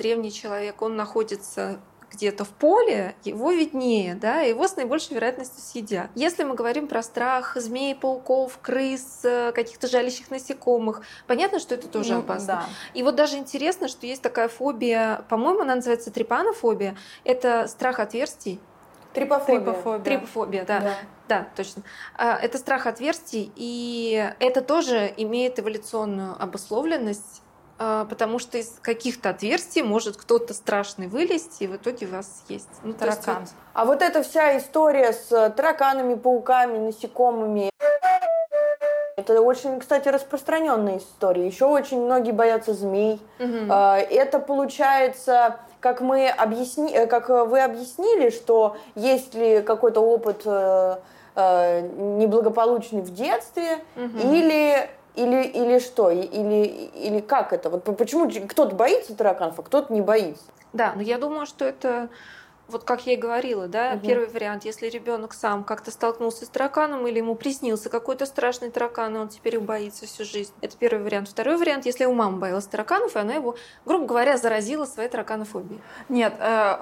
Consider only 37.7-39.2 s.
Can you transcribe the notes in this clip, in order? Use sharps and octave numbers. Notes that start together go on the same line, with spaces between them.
D5
F#5
F#5
E5
D5
D5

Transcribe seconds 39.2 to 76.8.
это очень, кстати, распространенная история. Еще очень многие боятся змей. Угу. Это получается, как мы объясни, э, как вы объяснили, что есть ли какой-то опыт э, э, неблагополучный в детстве, угу. или или, или что? Или, или как это? Вот почему кто-то боится тараканов, а кто-то не боится? Да, но я думаю, что это вот как я и говорила, да, угу. первый вариант, если ребенок сам как-то столкнулся с тараканом или ему приснился какой-то страшный таракан, и он теперь его боится всю жизнь. Это первый вариант. Второй вариант, если у мамы боялась тараканов, и она его, грубо говоря, заразила своей тараканофобией. Нет, э,